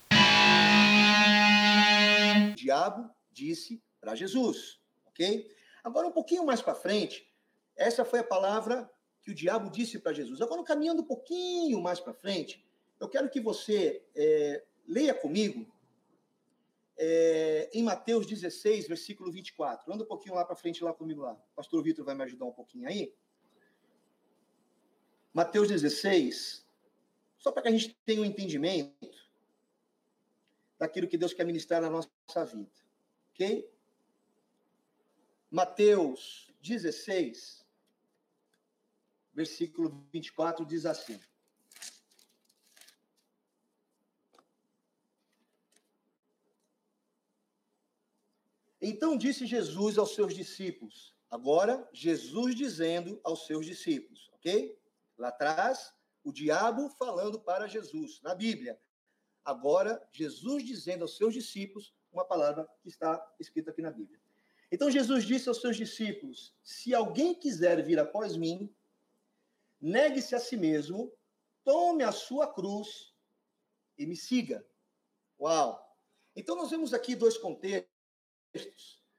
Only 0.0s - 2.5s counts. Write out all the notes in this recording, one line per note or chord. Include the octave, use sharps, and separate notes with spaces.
G#3 B5